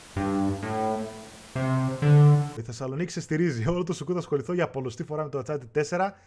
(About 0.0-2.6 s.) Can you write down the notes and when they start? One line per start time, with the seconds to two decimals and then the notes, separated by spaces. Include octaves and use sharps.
0.16 G2
0.63 A2
1.56 C3
2.02 D3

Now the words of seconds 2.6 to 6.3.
Η Θεσσαλονίκη σε στηρίζει. Όλο το σουκού θα ασχοληθώ για πολλωστή φορά με το Uncharted 4,